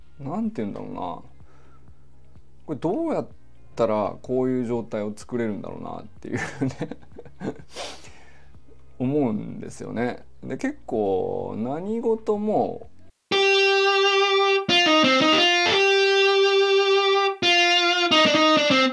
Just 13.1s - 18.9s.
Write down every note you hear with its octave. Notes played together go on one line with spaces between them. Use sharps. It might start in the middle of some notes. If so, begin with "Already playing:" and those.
G4
F4
D#4
C4
D#4
G4
F4
A4
G4
F4
D#4
D4
D#4
D4
C4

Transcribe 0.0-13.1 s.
何て言うんだろうなこれどうやったらこういう状態を作れるんだろうなっていうね思うんですよね。で結構何事も